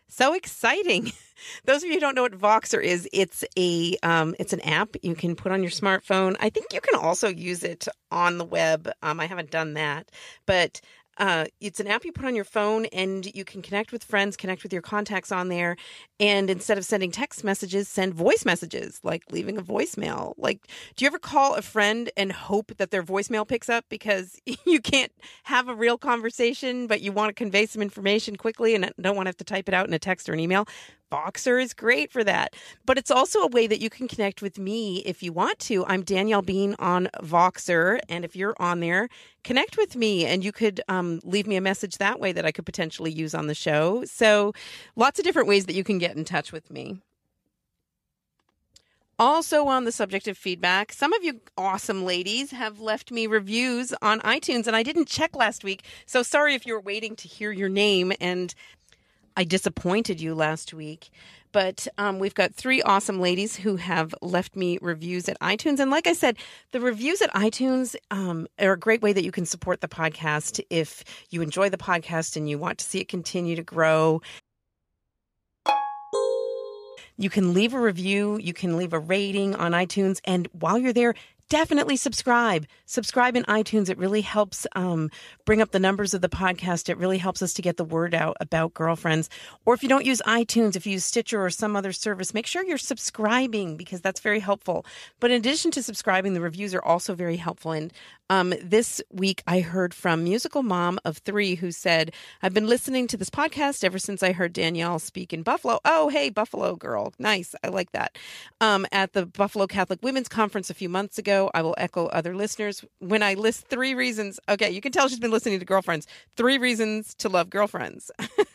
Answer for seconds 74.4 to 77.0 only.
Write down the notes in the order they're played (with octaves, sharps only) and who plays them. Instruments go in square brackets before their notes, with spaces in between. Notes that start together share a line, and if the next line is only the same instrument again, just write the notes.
[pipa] G#5 C#6
[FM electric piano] G#4 A#4 C5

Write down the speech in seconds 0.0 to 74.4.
so exciting. Those of you who don't know what Voxer is, it's a um, it's an app you can put on your smartphone. I think you can also use it on the web. Um, I haven't done that, but uh, it's an app you put on your phone and you can connect with friends, connect with your contacts on there. And instead of sending text messages, send voice messages, like leaving a voicemail. Like, do you ever call a friend and hope that their voicemail picks up because you can't have a real conversation, but you want to convey some information quickly and don't want to have to type it out in a text or an email? Voxer is great for that. But it's also a way that you can connect with me if you want to. I'm Danielle Bean on Voxer. And if you're on there, connect with me and you could um, leave me a message that way that I could potentially use on the show. So lots of different ways that you can get in touch with me. Also, on the subject of feedback, some of you awesome ladies have left me reviews on iTunes, and I didn't check last week. So sorry if you were waiting to hear your name and I disappointed you last week. But um, we've got three awesome ladies who have left me reviews at iTunes. And like I said, the reviews at iTunes um, are a great way that you can support the podcast. If you enjoy the podcast and you want to see it continue to grow,